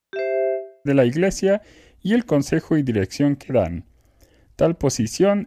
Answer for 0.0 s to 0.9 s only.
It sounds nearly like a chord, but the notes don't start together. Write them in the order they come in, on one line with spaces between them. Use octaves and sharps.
G4 E5 C5